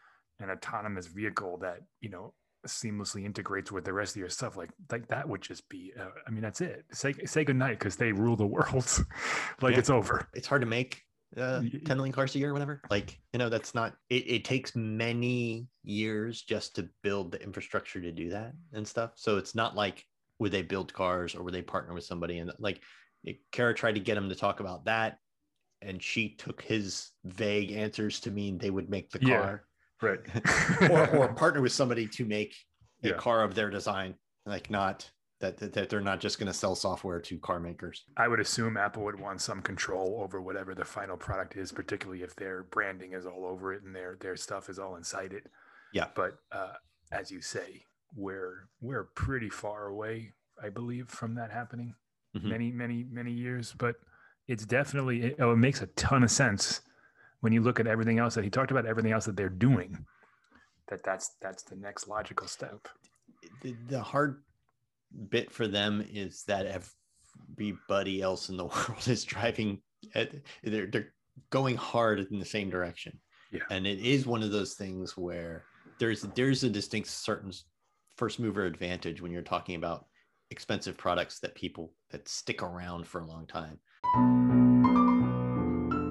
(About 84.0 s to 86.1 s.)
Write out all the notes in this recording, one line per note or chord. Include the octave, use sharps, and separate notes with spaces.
B5
B1 B2 B3 A5
B1 B2 B3
B1 B2 B3 C6
D6
C6
B1 B2 B3
E2 D3 F3
D3 F3 E6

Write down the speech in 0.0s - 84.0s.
an autonomous vehicle that you know seamlessly integrates with the rest of your stuff like like that would just be uh, i mean that's it. Say say goodnight because they rule the world. Like Yeah. it's over. It's hard to make uh, Y- 10 million cars a year or whatever. Like, you know, that's not, it, it takes many years just to build the infrastructure to do that and stuff. So it's not like, would they build cars or would they partner with somebody? And like, Kara tried to get him to talk about that. And she took his vague answers to mean they would make the Yeah. car right or, or partner with somebody to make a Yeah. car of their design. Like, not that, that, they're not just going to sell software to car makers. I would assume Apple would want some control over whatever the final product is, particularly if their branding is all over it and their their stuff is all inside it. Yeah. But uh, as you say, we're we're pretty far away, I believe, from that happening. Mhm. Many, many, many years. But it's definitely it, oh, it makes a ton of sense when you look at everything else that he talked about, everything else that they're doing. That that's that's the next logical step. the, the hard bit for them is that everybody else in the world is driving at, they're, they're going hard in the same direction Yeah. and it is one of those things where there's there's a distinct certain first mover advantage when you're talking about expensive products that people that stick around for a long time